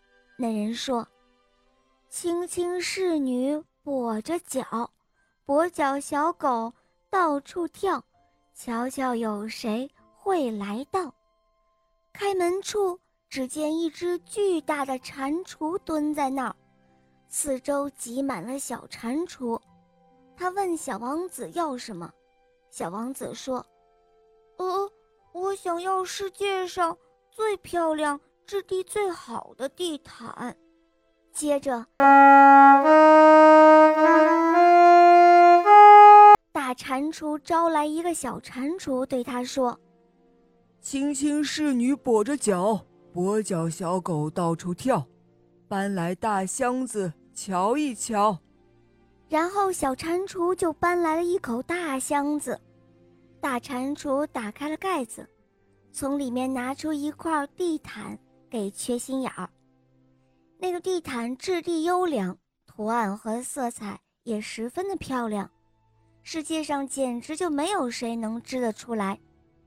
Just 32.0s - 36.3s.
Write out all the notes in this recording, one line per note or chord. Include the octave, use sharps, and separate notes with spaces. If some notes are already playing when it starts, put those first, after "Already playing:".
Already playing: C#4
D#4
D#4
E4
D#4
E4
F4
G#4